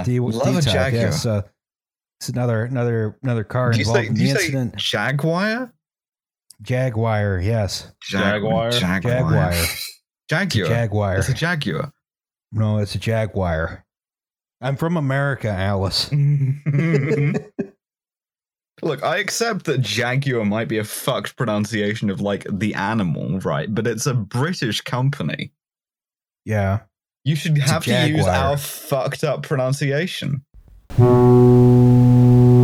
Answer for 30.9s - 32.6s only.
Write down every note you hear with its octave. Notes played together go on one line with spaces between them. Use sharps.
B2